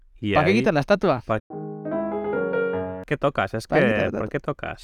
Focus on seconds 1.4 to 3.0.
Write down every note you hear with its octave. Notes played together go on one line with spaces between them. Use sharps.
D#3 G#3
D#4
C#2 E4
G#4
G#4
C#3 F#3 A#4
A#4
F#2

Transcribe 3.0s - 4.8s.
qué tocas? Es ¿Para que. ¿Por qué tocas?